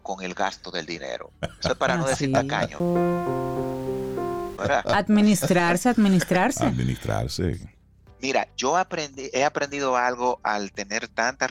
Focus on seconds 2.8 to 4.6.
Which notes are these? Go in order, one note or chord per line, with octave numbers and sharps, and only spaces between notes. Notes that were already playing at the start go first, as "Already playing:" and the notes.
Already playing: F3
F4
C3
C3
G3
F4